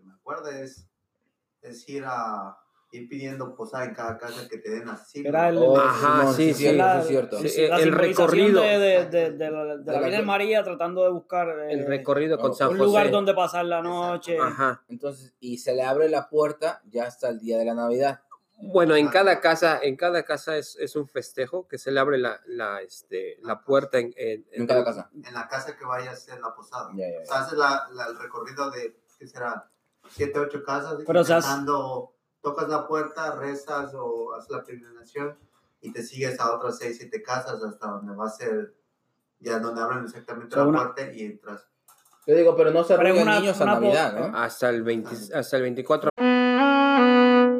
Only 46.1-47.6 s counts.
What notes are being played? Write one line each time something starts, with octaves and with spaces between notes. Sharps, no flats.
B3
C#4
B3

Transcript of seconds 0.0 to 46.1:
me acuerdo es, es ir a ir pidiendo posada en cada casa que te den asilo. Era el- Oh, Ajá, Simón, sí, sí. La- sí es cierto. sí, Sí, el la simbolización recorrido. de, de- de- de la, la la- Virgen María tratando de buscar eh, el recorrido con no, San un José. lugar donde pasar la noche. Ajá. Entonces, y se le abre la puerta ya hasta el día de la Navidad. Bueno, en cada casa, en cada casa es, es un festejo que se le abre la, la, este, la puerta en, en- En cada casa. En la casa que vaya a ser la posada. Ya, ya, O sea, haces la, la- el recorrido de, ¿qué será? Siete, ocho casas. Pero, o sea, intentando- tocas la puerta, rezas o haces la peregrinación y te sigues a otras seis, siete casas hasta donde va a ser, ya donde abren exactamente O sea, la una- puerta y entras. Yo digo, pero no se una- niños a Navidad, ¿no? hasta el 20 hasta el 24